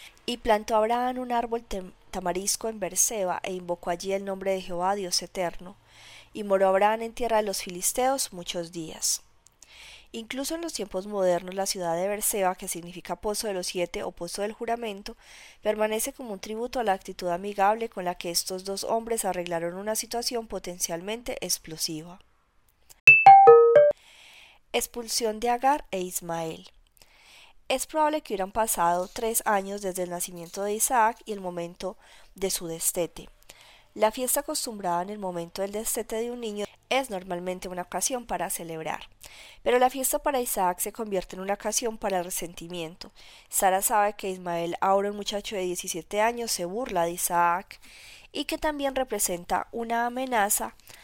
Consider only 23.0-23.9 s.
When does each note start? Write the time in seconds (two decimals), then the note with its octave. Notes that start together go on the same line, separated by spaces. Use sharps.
23.07 E7
23.26 G5
23.47 A#4
23.76 D5